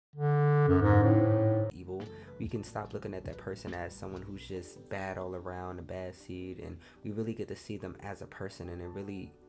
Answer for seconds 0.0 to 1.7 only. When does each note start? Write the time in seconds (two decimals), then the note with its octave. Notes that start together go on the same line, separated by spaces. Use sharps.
0.16 D3
0.68 F#2
0.82 G#2
1.03 A2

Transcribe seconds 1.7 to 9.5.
evil. We can stop looking at that person as someone who's just bad all around, a bad seed, and we really get to see them as a person and it really